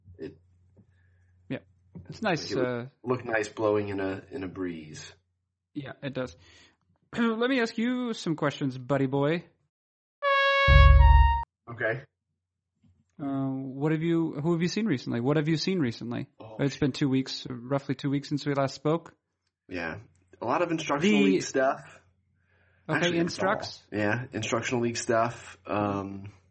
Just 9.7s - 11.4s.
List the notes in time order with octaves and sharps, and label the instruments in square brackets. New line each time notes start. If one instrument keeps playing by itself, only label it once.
[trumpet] C#5
[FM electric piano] G1 C#2
[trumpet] A#5